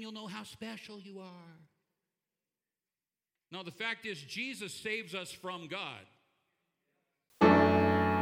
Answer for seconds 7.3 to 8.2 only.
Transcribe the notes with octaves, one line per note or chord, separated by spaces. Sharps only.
F#2 E3 A3 D4 A4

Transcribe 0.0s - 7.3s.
You'll know how special you are. Now, the fact is, Jesus saves us from God.